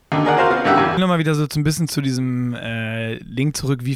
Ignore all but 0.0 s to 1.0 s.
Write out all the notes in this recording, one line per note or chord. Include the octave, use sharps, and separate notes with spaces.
D#2 D3
G#4 A#4 D5 F#5
F4 F#4 A#4 C5 F5
B3 F5
A1 D3 G3 G4 E5 F#5
E2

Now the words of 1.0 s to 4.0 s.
nochmal wieder so ein bisschen zu diesem äh, Link zurück, wie